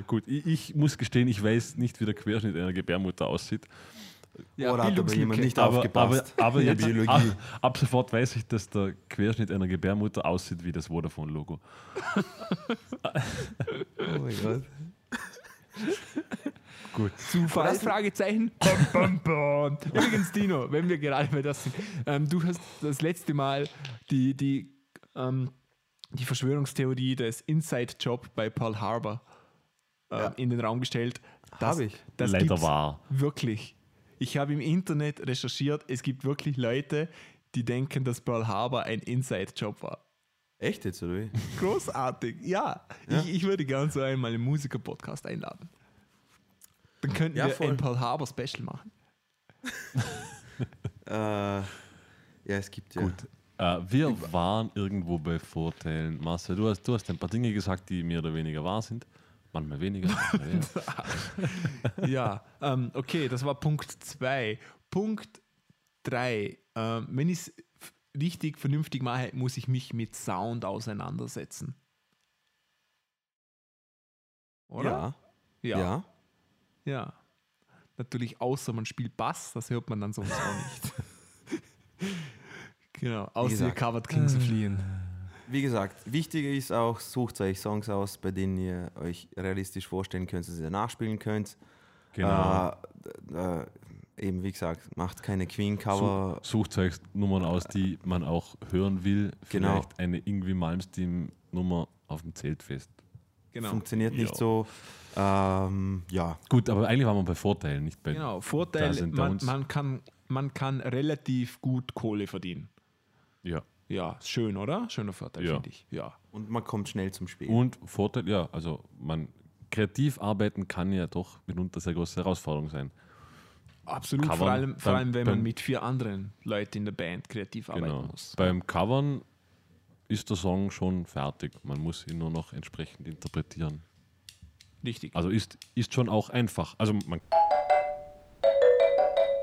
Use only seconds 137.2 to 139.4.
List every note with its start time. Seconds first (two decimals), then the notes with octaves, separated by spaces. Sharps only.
137.32 E5 G#5
137.51 D5 F#5
137.70 D5 F#5
138.44 C#5 E5
138.62 B4 D5
138.80 C#5 E5
138.98 D5 F#5
139.17 C#5 E5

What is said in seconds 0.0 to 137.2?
gut. Ich, ich muss gestehen, ich weiß nicht, wie der Querschnitt einer Gebärmutter aussieht. Ja, Oder hat aber jemand nicht Aber, aber, aufgepasst? aber der jetzt, Biologie. ab, ab sofort weiß ich, dass der Querschnitt einer Gebärmutter aussieht wie das Vodafone-Logo. Oh mein Gott. Gut. Zufall? Fragezeichen. Bam, bam, bam. Übrigens, Dino, wenn wir gerade bei das sind, ähm, du hast das letzte Mal die, die, ähm, die Verschwörungstheorie des Inside-Job bei Pearl Harbor äh, Ja. in den Raum gestellt. Das, Hab ich. Das Leider wahr. Wirklich. Ich habe im Internet recherchiert, es gibt wirklich Leute, die denken, dass Pearl Harbor ein Inside-Job war. Echt jetzt, oder wie? Großartig, ja. Ja. Ich, ich würde gerne so einmal einen Musiker-Podcast einladen. Dann könnten Ja, wir voll. ein Pearl Harbor Special machen. äh, ja, es gibt ja. Gut. Äh, wir waren irgendwo bei Vorteilen. Marcel, du hast, du hast ein paar Dinge gesagt, die mehr oder weniger wahr sind. Manchmal weniger. Manchmal. Ja, ähm, okay, das war Punkt 2. Punkt 3. Ähm, wenn ich es richtig vernünftig mache, muss ich mich mit Sound auseinandersetzen. Oder? Ja. Ja. Ja. Natürlich, außer man spielt Bass, das hört man dann sonst auch nicht. genau, außer ihr gesagt. covert Kings of Leon. Wie gesagt, wichtiger ist auch, sucht euch Songs aus, bei denen ihr euch realistisch vorstellen könnt, dass ihr nachspielen könnt. Genau. Äh, äh, eben wie gesagt, macht keine Queen-Cover. Sucht euch Nummern aus, die man auch hören will. Genau. Vielleicht eine Ingwie Malmsteen-Nummer auf dem Zeltfest. Genau. Funktioniert nicht Ja. so. Ähm, ja, Gut, aber eigentlich waren wir bei Vorteilen, nicht bei. Genau, Vorteil, man, man, kann, man kann relativ gut Kohle verdienen. Ja. Ja, schön, oder? Schöner Vorteil, Ja. finde ich. Ja. und man kommt schnell zum Spiel. Und Vorteil, ja, also man kreativ arbeiten kann ja doch mitunter sehr große Herausforderung sein. Absolut, Covern vor allem, vor allem wenn man beim- mit vier anderen Leuten in der Band kreativ arbeiten Genau. muss. Beim Covern ist der Song schon fertig. Man muss ihn nur noch entsprechend interpretieren. Richtig. Also ist, ist schon auch einfach. Also man